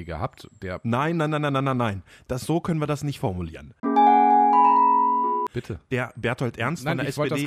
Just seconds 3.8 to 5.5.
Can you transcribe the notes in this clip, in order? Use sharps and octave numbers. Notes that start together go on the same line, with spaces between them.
A#3 C#4 G#4
G#5
F#5
G#5
B5
A#5
B5
B3 F4 G#4